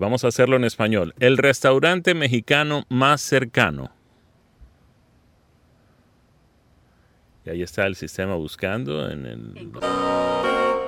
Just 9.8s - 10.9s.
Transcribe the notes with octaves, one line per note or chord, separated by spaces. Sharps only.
F#2 B2 A#4 D#5
A#3 C4 F#4 A#4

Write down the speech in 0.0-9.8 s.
vamos a hacerlo en español. El restaurante mexicano más cercano. Y ahí está el sistema buscando en el